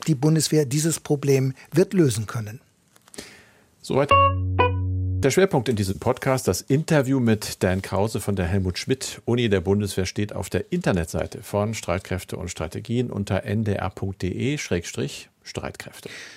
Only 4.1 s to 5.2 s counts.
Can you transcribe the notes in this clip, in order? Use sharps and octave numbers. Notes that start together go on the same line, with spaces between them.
F#2 C#5
B4